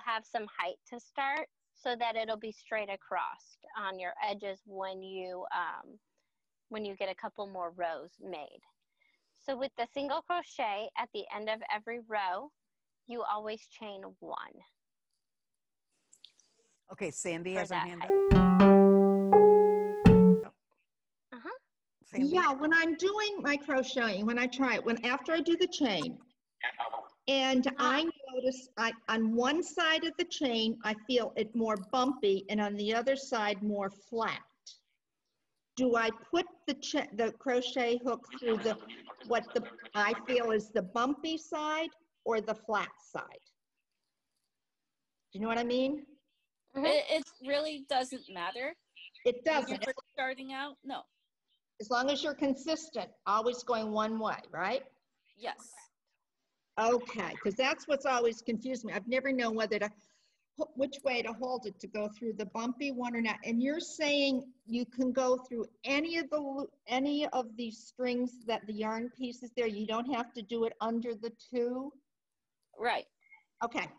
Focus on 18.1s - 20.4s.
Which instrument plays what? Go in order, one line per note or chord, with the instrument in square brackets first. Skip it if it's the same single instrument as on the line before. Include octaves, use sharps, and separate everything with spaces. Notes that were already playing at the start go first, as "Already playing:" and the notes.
Already playing: [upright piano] G4
[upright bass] G3
F#3
G3
[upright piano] G#4
[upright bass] F#3 [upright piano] A4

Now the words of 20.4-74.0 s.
up. Uh-huh. Sandy? Yeah, when I'm doing my crocheting, when I try it, when after I do the chain, And I notice I, on one side of the chain, I feel it more bumpy and on the other side more flat. Do I put the the crochet hook through the, what the, I feel is the bumpy side or the flat side? Do you know what I mean? Mhm. It, it really doesn't matter. It doesn't, you're starting out, no. as long as you're consistent, always going one way, right? Yes. Okay, because that's what's always confused me. I've never known whether to, which way to hold it, to go through the bumpy one or not. And you're saying you can go through any of the, any of these strings that the yarn pieces there, you don't have to do it under the two? Right. Okay,